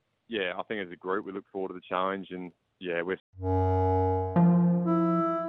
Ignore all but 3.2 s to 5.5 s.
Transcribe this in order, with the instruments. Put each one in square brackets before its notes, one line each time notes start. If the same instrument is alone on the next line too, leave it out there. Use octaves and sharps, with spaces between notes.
[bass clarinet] F#2
[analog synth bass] F3
[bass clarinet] E4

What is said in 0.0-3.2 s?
yeah, I think as a group we look forward to the challenge, and yeah, we're